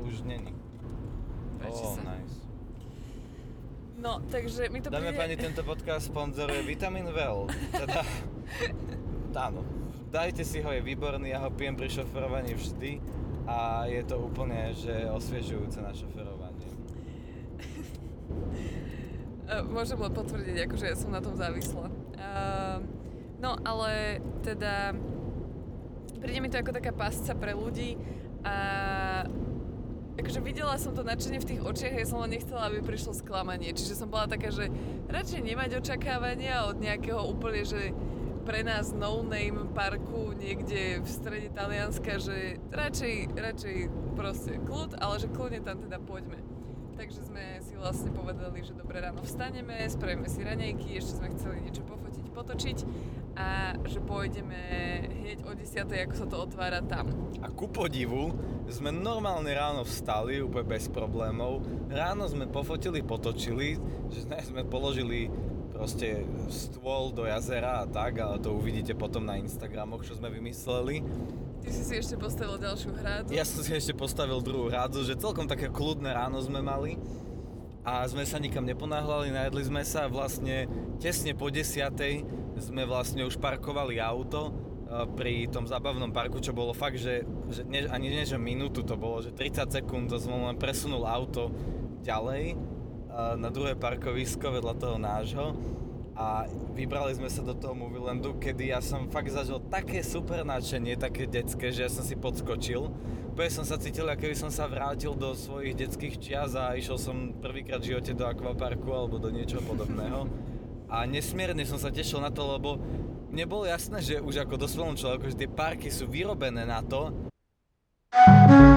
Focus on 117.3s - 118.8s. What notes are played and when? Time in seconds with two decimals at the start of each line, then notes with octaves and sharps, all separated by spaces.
118.14 F#5
118.27 A2 D3 G3
118.48 C#4
118.59 G#1 C#3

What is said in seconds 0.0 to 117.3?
už není. Páči oh, sa. nice. No, takže mi to Dáme príde... pani, tento podcast sponzoruje Vitamin Well. Teda, áno, dajte si ho, je výborný, ja ho pijem pri šoferovaní vždy a je to úplne, že osviežujúce na šoferovanie. Uh, môžem len potvrdiť, akože som na tom závislá. Uh, no, ale teda príde mi to ako taká pasca pre ľudí a akože videla som to nadšenie v tých očiach a ja som len nechcela, aby prišlo sklamanie. Čiže som bola taká, že radšej nemať očakávania od nejakého úplne, že pre nás no-name parku niekde v strede Talianska, že radšej, radšej proste kľud, ale že kľudne tam teda poďme. Takže sme si vlastne povedali, že dobre ráno vstaneme, spravíme si raňajky, ešte sme chceli niečo pofotiť, potočiť a že pôjdeme hneď o 10. ako sa to otvára tam. A ku podivu sme normálne ráno vstali, úplne bez problémov. Ráno sme pofotili, potočili, že sme, položili proste stôl do jazera a tak, ale to uvidíte potom na Instagramoch, čo sme vymysleli. Ty si si ešte postavil ďalšiu hrádzu. Ja som si ešte postavil druhú rádzu, že celkom také kľudné ráno sme mali. A sme sa nikam neponáhľali, najedli sme sa vlastne tesne po desiatej sme vlastne už parkovali auto e, pri tom zábavnom parku, čo bolo fakt, že, že nie, ani nie, že minútu to bolo, že 30 sekúnd, to som len presunul auto ďalej e, na druhé parkovisko vedľa toho nášho a vybrali sme sa do toho Movielandu, kedy ja som fakt zažil také super nadšenie, také detské, že ja som si podskočil. Úplne som sa cítil, ako keby som sa vrátil do svojich detských čias a išiel som prvýkrát v živote do akvaparku alebo do niečoho podobného. A nesmierne som sa tešil na to, lebo mne bolo jasné, že už ako dospelom človeku, že tie parky sú vyrobené na to,